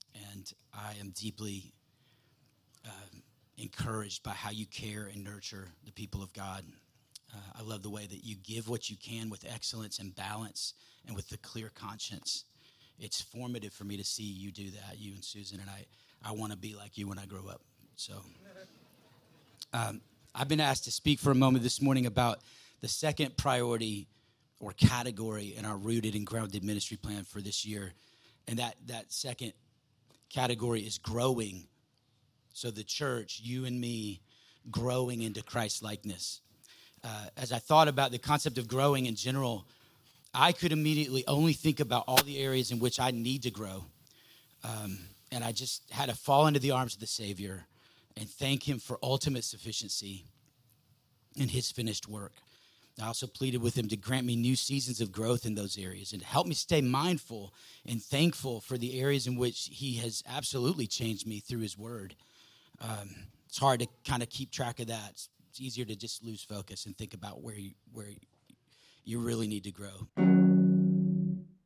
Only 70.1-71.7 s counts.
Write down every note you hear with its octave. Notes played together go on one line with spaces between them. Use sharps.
D#2 F#3 C#4